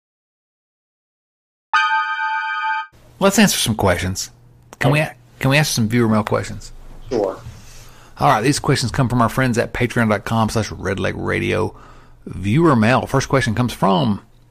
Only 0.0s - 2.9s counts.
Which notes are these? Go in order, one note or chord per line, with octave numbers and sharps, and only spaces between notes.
A5 D#6 F#6 G6 D7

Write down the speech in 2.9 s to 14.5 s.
Let's answer some questions. Can we can we answer some viewer mail questions? sure. All right, these questions come from our friends at patreon.com slash redleg radio. Viewer mail. First question comes from